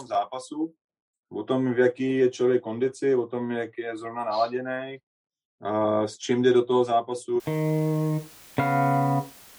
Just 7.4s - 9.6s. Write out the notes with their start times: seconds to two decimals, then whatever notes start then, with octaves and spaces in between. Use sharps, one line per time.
7.47 D#3
8.58 C#3 B3 F5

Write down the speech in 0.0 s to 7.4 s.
zápasu, o tom, v jaký je člověk kondici, o tom, jak je zrovna naladěný, a s čím jde do toho zápasu